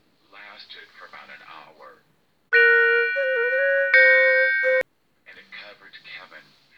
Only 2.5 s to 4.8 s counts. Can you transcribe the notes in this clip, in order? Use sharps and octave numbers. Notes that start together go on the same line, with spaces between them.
A#4 F#6 A#6 D7 F7
C#5
C5
A#4
B4
C5
C#5
C5 G6 A#6 C#7
C5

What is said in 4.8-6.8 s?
and it covered Kevin,